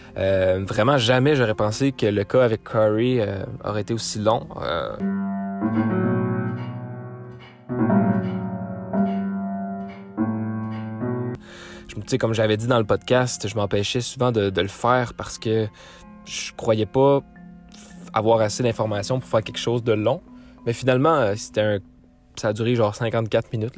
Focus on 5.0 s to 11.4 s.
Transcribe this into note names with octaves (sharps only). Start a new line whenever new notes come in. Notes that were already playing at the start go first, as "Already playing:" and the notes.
Already playing: G2
A2
A2
F#3
B2
B2
A2
G2
F#2
G2
A2
B2